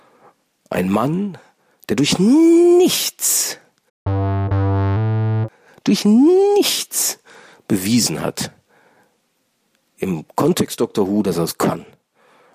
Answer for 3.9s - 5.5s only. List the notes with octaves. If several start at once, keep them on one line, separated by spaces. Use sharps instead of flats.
G2
G2
A2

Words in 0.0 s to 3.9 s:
Ein Mann, der durch nichts,